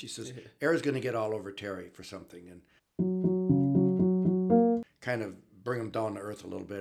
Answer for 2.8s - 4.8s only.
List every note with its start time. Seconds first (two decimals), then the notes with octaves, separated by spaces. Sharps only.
2.99 F#3
3.24 F#3
3.49 C#3
3.75 F#3
3.99 F#3
4.25 F#3
4.50 A#3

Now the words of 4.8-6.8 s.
kind of bring him down to earth a little bit.